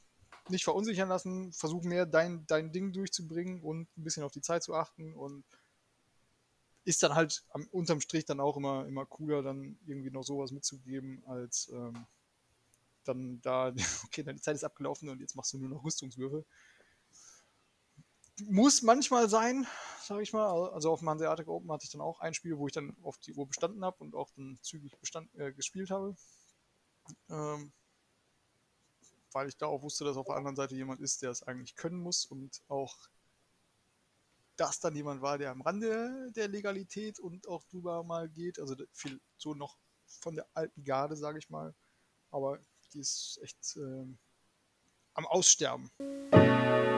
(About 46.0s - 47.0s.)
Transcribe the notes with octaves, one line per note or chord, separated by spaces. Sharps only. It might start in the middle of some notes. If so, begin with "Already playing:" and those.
Already playing: C#4
B2 A3 C#4 D#5